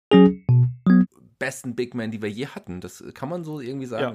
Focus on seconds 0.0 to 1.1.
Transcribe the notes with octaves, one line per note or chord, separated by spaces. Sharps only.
F#3 C#4 G#4
B2
F#3 B3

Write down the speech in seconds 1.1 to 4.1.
besten Big Men, die wir je hatten. Das kann man so irgendwie sagen.